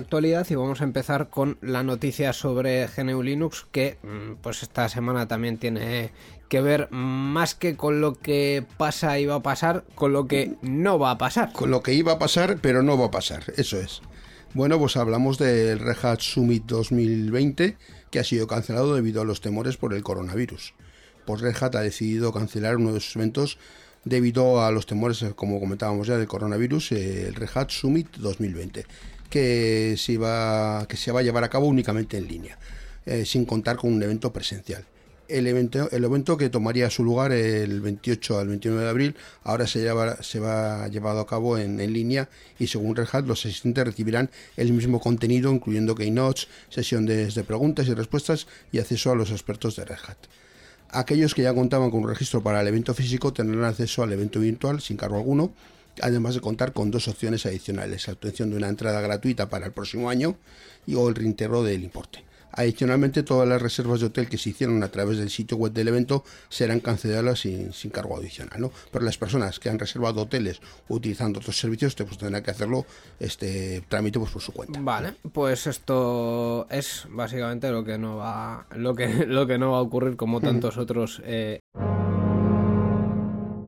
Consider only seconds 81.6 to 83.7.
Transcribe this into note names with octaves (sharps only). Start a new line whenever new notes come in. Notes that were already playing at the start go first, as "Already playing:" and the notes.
G1 G2 A#2 F3 G#3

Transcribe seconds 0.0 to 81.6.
actualidad y vamos a empezar con la noticia sobre GNU Linux que mm, pues esta semana también tiene que ver más que con lo que pasa y va a pasar, con lo que no va a pasar. Con lo que iba a pasar, pero no va a pasar, eso es. Bueno, pues hablamos del Red Hat Summit 2020, que ha sido cancelado debido a los temores por el coronavirus. Pues Red Hat ha decidido cancelar uno de sus eventos debido a los temores, eh, como comentábamos ya, del coronavirus, eh, el Red Hat Summit 2020, que se, iba, que se va a llevar a cabo únicamente en línea, eh, sin contar con un evento presencial. el evento, el evento que tomaría su lugar el 28 al 29 de abril ahora se, lleva, se va llevado a cabo en, en línea y según Red Hat los asistentes recibirán el mismo contenido incluyendo keynotes, sesión de, de preguntas y respuestas y acceso a los expertos de Red Hat. Aquellos que ya contaban con un registro para el evento físico tendrán acceso al evento virtual sin cargo alguno, además de contar con dos opciones adicionales, la obtención de una entrada gratuita para el próximo año y o el reintegro del importe. Adicionalmente, todas las reservas de hotel que se hicieron a través del sitio web del evento serán canceladas sin, sin cargo adicional. ¿no? Pero las personas que han reservado hoteles utilizando otros servicios pues, tendrán que hacerlo este trámite pues, por su cuenta. Vale, pues esto es básicamente lo que no va lo que lo que no va a ocurrir como tantos otros eh,